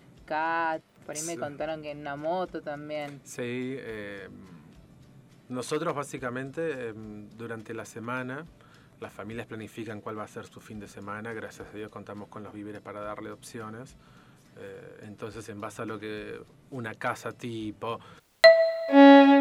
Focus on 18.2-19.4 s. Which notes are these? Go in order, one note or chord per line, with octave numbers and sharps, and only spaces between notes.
E5
C#4